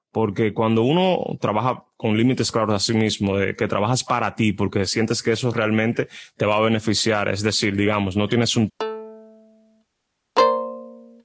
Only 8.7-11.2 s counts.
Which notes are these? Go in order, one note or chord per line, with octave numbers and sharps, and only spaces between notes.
A3
A#3 C5 D5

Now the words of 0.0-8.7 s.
Porque cuando uno trabaja con límites claros a sí mismo, de que trabajas para ti, porque sientes que eso realmente te va a beneficiar, es decir, digamos, no tienes un